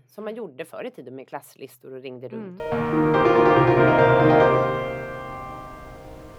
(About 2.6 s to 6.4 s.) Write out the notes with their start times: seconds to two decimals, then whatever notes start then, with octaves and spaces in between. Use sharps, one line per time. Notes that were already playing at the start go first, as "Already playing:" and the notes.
Already playing: A#4 D#5
2.72 D#2
2.93 D#3 A#3
3.14 D#2 G4 C5
3.25 F4 A#4
3.35 D#3 A#3 F4
3.45 G4
3.51 C5
3.56 C2 F4 A#4
3.67 F4 A#4
3.77 C3 D#3 A#3 C5
3.87 A#4 D#5
3.98 C2 C5 F5
4.09 C5 F5
4.19 C3 D#3 A#3 C5 F5
4.29 D#5 G5
4.40 G4 C5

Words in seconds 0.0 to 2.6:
Som man gjorde förr i tiden med klasslistor och ringde runt mm.